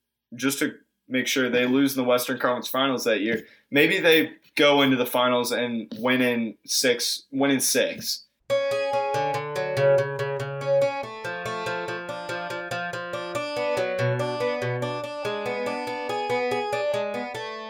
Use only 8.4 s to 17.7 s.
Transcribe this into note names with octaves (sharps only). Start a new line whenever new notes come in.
C#4
G#4
C#4
D3
D3
F#3
C#3
C#3
C#3
C#3
C#4
C#4
A3
F3
A3
F3
F3
D4
F3
F3
F3
F3
D4
D4
B3
F#3
B2
D4
B3
B2
D4
D4
G#3
B3
D4
B3
G#4
B3
G#4
D4
G#3
B3
A3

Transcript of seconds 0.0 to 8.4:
just to make sure they lose in the Western Conference Finals that year. Maybe they go into the finals and win in six, win in six.